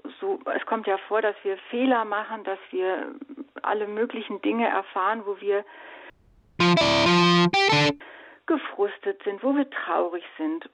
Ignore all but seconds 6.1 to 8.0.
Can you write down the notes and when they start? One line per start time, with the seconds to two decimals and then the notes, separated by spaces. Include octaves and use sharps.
6.60 F3
6.77 E4 D5
7.06 F3
7.54 G4
7.69 D4 A4